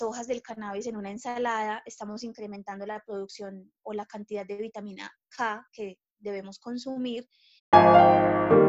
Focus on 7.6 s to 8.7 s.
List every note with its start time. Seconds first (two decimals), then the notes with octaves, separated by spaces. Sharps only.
7.73 G#1 G#2 F3 G#5
7.94 F5
7.98 G5
8.50 D#3 G3 A#3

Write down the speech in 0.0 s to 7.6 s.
hojas del cannabis en una ensalada, estamos incrementando la producción o la cantidad de vitamina K que debemos consumir